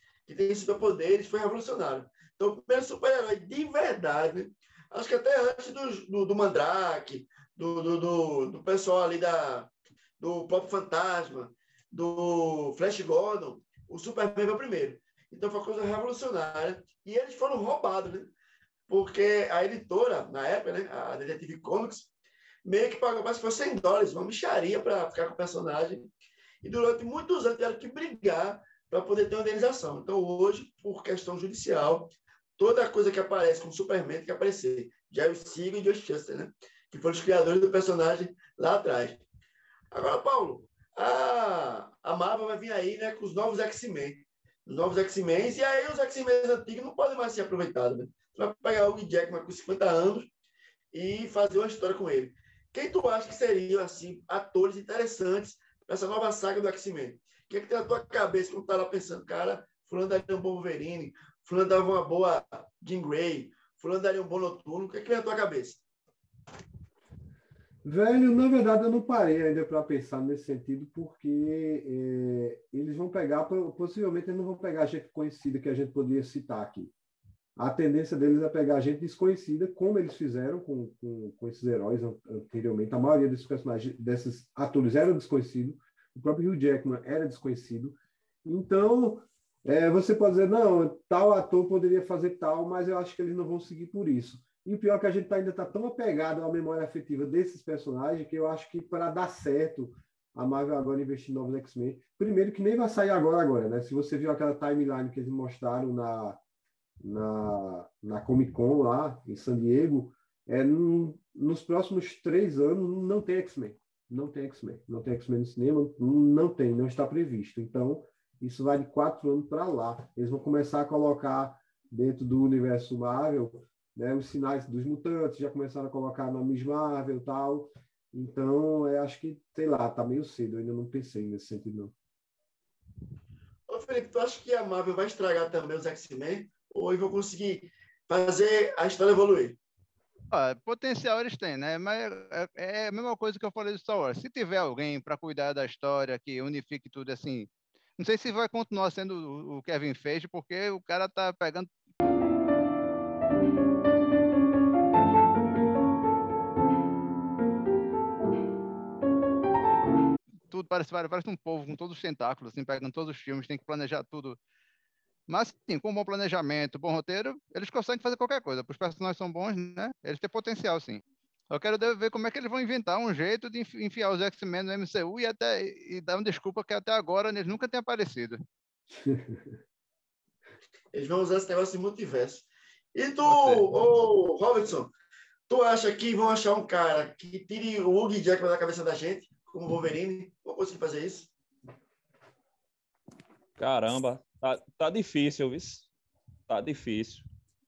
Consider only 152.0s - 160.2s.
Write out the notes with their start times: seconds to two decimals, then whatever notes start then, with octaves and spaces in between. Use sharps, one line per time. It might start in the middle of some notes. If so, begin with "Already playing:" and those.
Already playing: E2 C#3 E3 A#3 D4 F4 D5 F5
152.21 E4 E5
152.48 D4 D5
153.21 E5
153.30 E2 C#3 G3 D4 D5
153.57 C#4 C#5
153.84 D4 D5
154.12 D4 D5
154.32 C#4 C#5
154.53 C#4 C#5
154.73 F4 F5
154.93 G2 F3 A3 C#4 A4 A5
155.13 A4 A5
155.35 A#3 A#4
155.54 A#3 A#4
155.75 C#4 C#5
156.03 A4
156.29 A4
156.56 F2 C#3 F3 A4
157.39 A#3 A#4
157.66 G4
157.93 A4
158.20 A#2 G3 A#3 E4 A4
159.01 C#4 C#5
159.22 C#4 C#5
159.42 G4 G5
159.54 A#5
159.63 A4 A5
159.83 C#2 C#3 E3 A#3 A4 A5